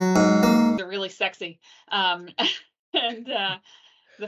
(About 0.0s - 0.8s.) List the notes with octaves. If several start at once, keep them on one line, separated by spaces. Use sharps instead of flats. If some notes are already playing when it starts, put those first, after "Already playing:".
Already playing: F#3
G#2
A#3